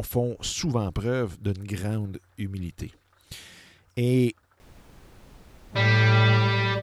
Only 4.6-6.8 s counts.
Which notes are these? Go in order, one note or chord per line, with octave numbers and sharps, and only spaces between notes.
A2 G3